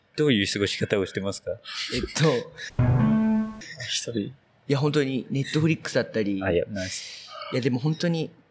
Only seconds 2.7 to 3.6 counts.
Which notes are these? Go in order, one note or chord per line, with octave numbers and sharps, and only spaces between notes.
B2
D3
A3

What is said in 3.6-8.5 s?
一人。や本当にネットフリックスだったり、あ、いや、ナイス。いやでも本当に、